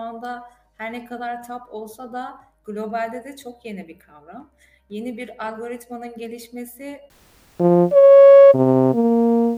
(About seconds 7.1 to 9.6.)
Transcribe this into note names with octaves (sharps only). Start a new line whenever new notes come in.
F3
C#5
C3
A#3